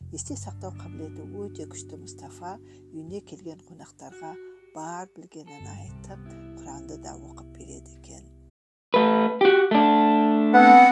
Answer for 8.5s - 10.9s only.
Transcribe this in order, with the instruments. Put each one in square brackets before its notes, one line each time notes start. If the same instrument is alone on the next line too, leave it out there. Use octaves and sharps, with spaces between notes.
[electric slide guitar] A3 B4
F#4 G4
A3 D4
[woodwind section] B3 C4 F#5